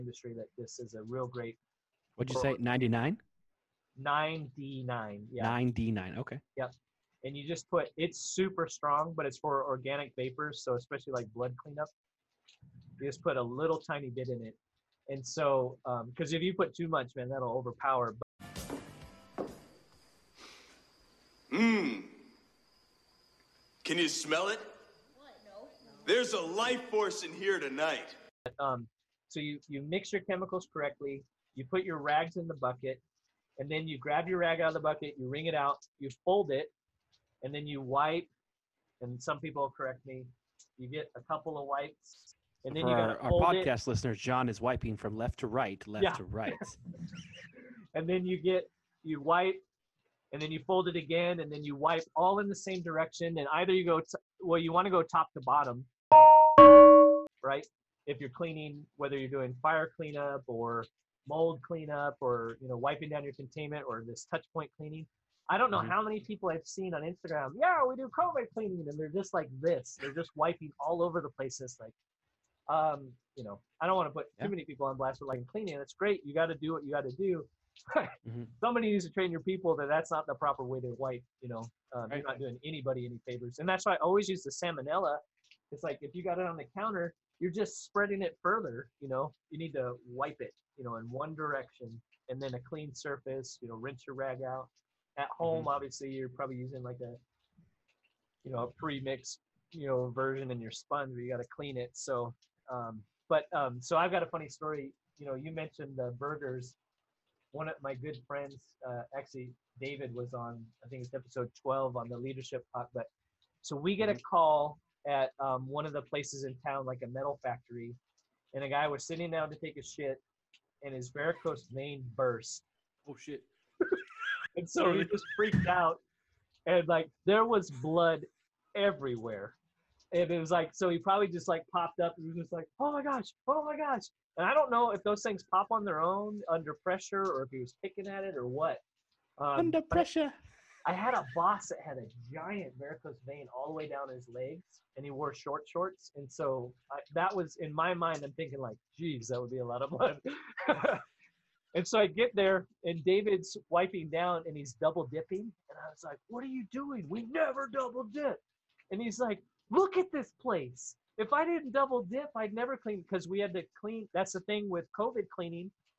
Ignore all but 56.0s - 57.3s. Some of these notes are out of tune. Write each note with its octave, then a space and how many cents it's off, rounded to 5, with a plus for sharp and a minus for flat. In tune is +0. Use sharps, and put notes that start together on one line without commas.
D#5 +0 A#5 -15
D#4 +0 D5 -30 C#6 +0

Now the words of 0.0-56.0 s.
industry. That this is a real great what'd you say 99 9D9. Yeah. 9d9 okay Yep. And you just put it's super strong, but it's for organic vapors, so especially like blood cleanup. You just put a little tiny bit in it. And so, because if you put too much, man, that'll overpower. Mmm. Can you smell it? There's a life force in here tonight. Um, so you you mix your chemicals correctly. You put your rags in the bucket, and then you grab your rag out of the bucket. You wring it out. You fold it, and then you wipe. And some people correct me. You get a couple of wipes, and then For you our, got our it. podcast listeners john is wiping from left to right left Yeah. to right and then you get you wipe and then you fold it again and then you wipe all in the same direction and either you go t- well you want to go top to bottom